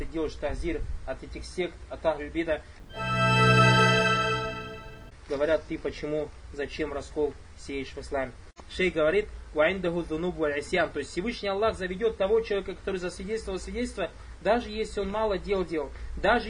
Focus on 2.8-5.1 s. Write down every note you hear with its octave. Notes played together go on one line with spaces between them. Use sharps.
B1 A4 E5 E6 G6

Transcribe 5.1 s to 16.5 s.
говорят, ты почему, зачем раскол сеешь в исламе. Шей говорит, «Ваиндаху дунубу аль-асьян», то есть Всевышний Аллах заведет того человека, который засвидетельствовал свидетельство, даже если он мало дел делал, даже